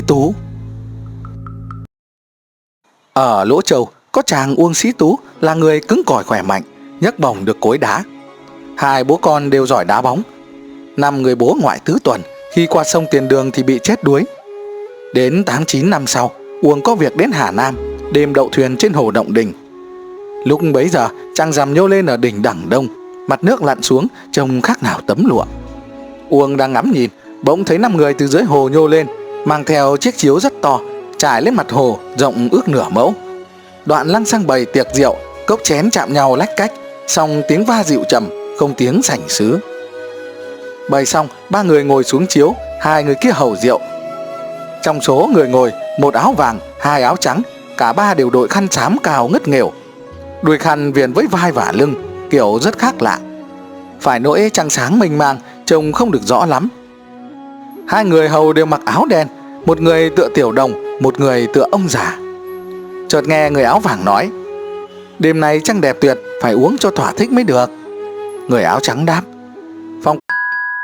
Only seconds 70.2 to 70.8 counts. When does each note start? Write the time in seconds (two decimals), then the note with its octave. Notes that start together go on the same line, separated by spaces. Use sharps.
70.29 B5 F#6 G#6
70.52 G#6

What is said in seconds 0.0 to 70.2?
Tú Ở Lỗ Châu có chàng Uông Sĩ Tú là người cứng cỏi khỏe mạnh, nhấc bổng được cối đá. Hai bố con đều giỏi đá bóng. Năm người bố ngoại tứ tuần, khi qua sông Tiền Đường thì bị chết đuối. Đến tháng 9 năm sau, Uông có việc đến Hà Nam, đêm đậu thuyền trên hồ Động Đình. Lúc bấy giờ, chàng rằm nhô lên ở đỉnh đẳng đông, mặt nước lặn xuống trông khác nào tấm lụa. Uông đang ngắm nhìn, bỗng thấy năm người từ dưới hồ nhô lên, mang theo chiếc chiếu rất to, trải lên mặt hồ rộng ước nửa mẫu. Đoạn lăn sang bầy tiệc rượu, cốc chén chạm nhau lách cách, xong tiếng va dịu trầm, không tiếng sảnh sứ. Bày xong, ba người ngồi xuống chiếu, hai người kia hầu rượu. Trong số người ngồi, một áo vàng, hai áo trắng, cả ba đều đội khăn xám cao ngất nghèo. Đuôi khăn viền với vai và lưng, kiểu rất khác lạ. Phải nỗi trăng sáng mênh mang, trông không được rõ lắm. Hai người hầu đều mặc áo đen, một người tựa tiểu đồng, một người tựa ông già. Chợt nghe người áo vàng nói, đêm nay trăng đẹp tuyệt, phải uống cho thỏa thích mới được. Người áo trắng đáp, phong